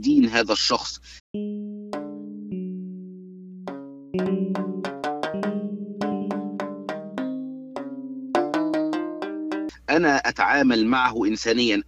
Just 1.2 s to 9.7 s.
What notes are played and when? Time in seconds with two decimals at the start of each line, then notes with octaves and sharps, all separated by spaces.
1.34 G#3
1.93 D3
2.52 F#3
3.67 C#3
4.14 D#3 F#3
4.26 D3 G3
4.55 D3
4.85 C#3
5.04 D3
5.23 D#3
5.34 G3
5.43 D#3 G#3
6.01 D3 G#3
6.12 G3
6.22 G#3
6.31 D3
6.60 D3
6.89 D#3
7.18 D#3 C4
7.76 C#3
8.35 D3 F4
8.54 E3 D#4
8.73 D#3 D#4
8.93 F3
9.22 G3
9.52 G3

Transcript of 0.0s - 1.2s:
دين هذا الشخص؟